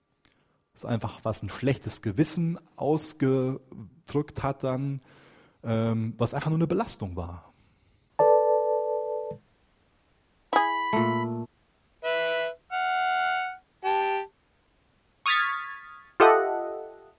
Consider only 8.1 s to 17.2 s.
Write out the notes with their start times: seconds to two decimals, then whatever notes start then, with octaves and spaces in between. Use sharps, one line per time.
8.19 A4 B4 D5 A5
10.53 E4 G#4 B5
10.93 A#2 A3
12.05 B4 E5
12.72 F#5 F6
13.85 G4 A5
15.26 C#6 D#6 F6 G#6 A6 B6
16.20 F4 G4 A4 D#5 E5 F#5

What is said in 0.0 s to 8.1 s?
Ist einfach, was ein schlechtes Gewissen ausgedrückt hat dann, ähm, was einfach nur eine Belastung war.